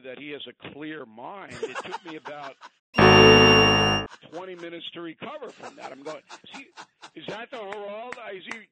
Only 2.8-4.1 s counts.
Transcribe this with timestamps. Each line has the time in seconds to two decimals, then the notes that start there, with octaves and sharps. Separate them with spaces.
2.98 G#1 B3 F#4 A4 F7